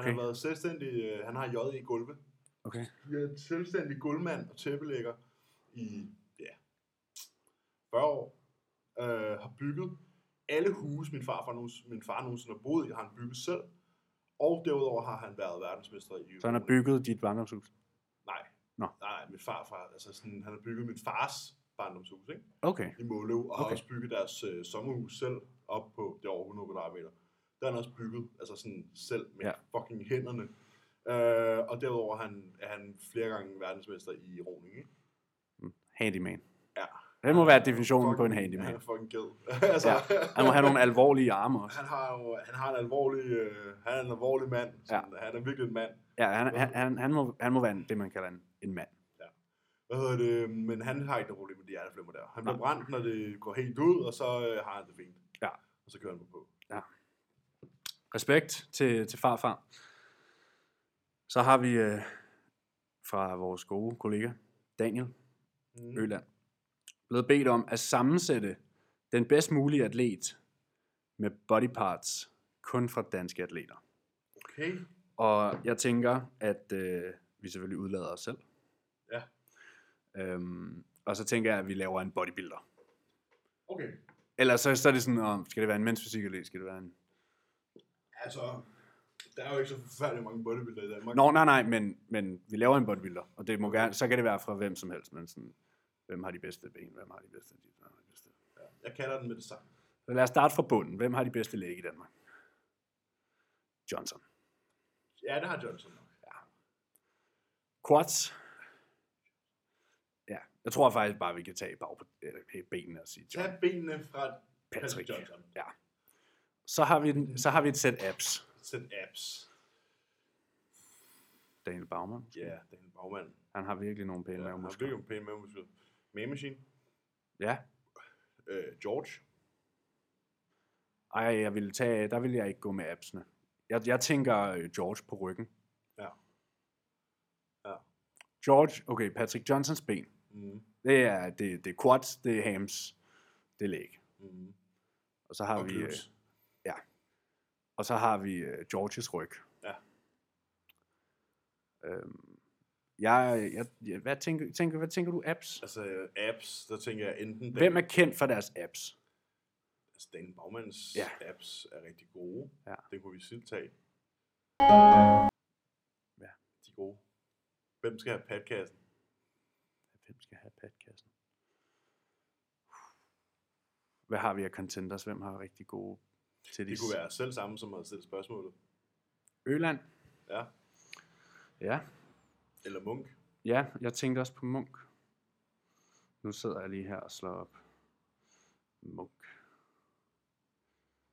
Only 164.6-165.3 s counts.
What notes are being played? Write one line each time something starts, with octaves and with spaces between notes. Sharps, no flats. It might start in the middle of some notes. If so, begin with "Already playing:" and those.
Already playing: C#4
G#3
G#2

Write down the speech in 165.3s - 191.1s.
Ja. De er gode. Hvem skal have padkassen? Hvem skal have patkassen? Hvad har vi af contenders? Hvem har rigtig gode til Det kunne være selv sammen, som har stillet spørgsmålet. Øland? Ja. Ja. Eller Munk. Ja, jeg tænkte også på Munk. Nu sidder jeg lige her og slår op. Munk.